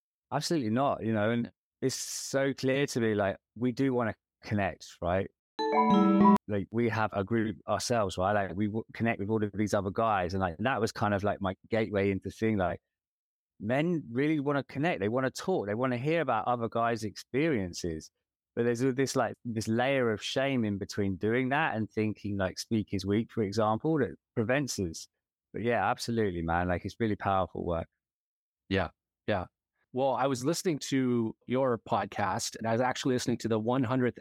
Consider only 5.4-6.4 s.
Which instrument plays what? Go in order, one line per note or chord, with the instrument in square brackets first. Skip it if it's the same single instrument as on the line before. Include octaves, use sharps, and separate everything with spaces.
[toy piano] D#4 [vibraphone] A4
[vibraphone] A3 [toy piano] D5 F#5 B5
[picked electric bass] G3 [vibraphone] E4 G#4
[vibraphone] F#3 [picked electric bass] G#3 [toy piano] G4 B5